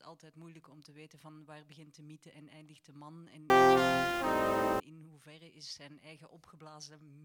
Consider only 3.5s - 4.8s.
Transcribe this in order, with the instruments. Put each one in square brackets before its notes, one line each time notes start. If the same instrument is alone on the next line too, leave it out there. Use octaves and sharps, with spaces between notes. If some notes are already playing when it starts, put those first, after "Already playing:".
Already playing: [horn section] C3 F3 C4 G4
F4
A2 G3 C4 D#4